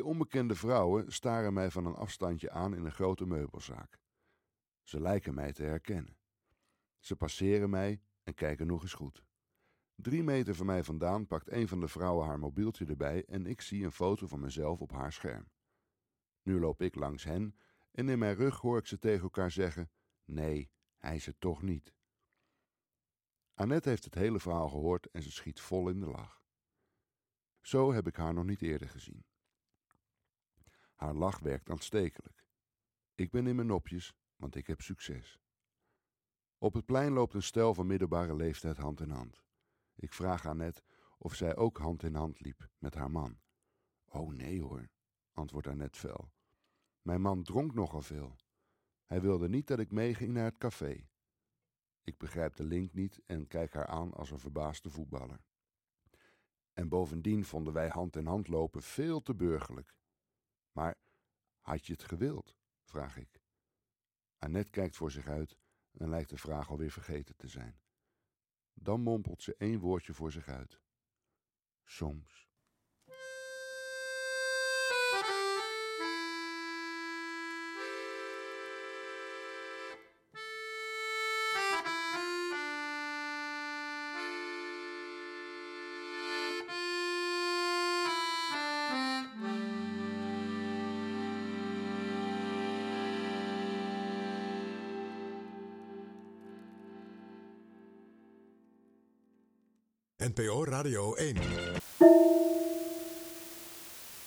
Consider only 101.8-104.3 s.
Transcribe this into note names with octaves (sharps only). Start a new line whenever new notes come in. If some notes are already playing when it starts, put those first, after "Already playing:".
E4 F4 D#5 E5